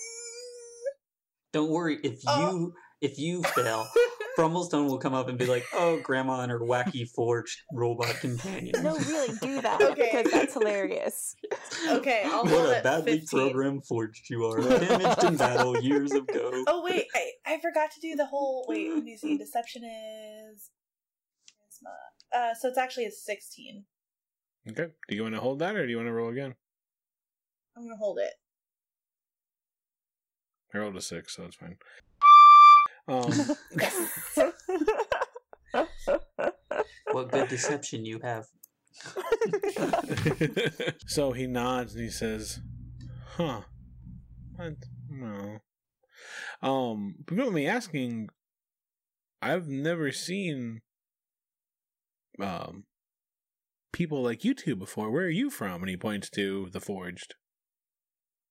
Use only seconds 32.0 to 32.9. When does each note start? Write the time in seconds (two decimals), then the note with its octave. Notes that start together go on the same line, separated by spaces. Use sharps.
32.24 D6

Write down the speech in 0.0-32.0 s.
Don't worry, if you Oh. if you fail, Brummelstone will come up and be like, "Oh, Grandma and her wacky forged robot companion." No, really, do that Okay. because that's hilarious. Okay, I'll What a badly 15. programmed forged you are, damaged in battle years ago. Oh wait, I, I forgot to do the whole. Wait, let me see. Deception is. charisma. Uh, so it's actually a sixteen. okay do you want to hold that or do you want to roll again I'm gonna hold it. I rolled a six, so it's fine.